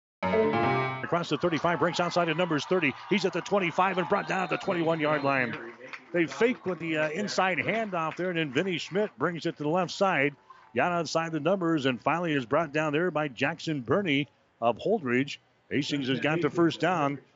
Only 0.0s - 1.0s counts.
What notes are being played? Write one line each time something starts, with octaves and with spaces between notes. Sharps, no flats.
F#2
A3
D3
A#2
C3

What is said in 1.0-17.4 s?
Across the 35, breaks outside of numbers 30. He's at the 25 and brought down at the 21 yard line. They fake with the uh, inside handoff there, and then Vinny Schmidt brings it to the left side. Got outside the numbers and finally is brought down there by Jackson Burney of Holdrege. Hastings has got the first down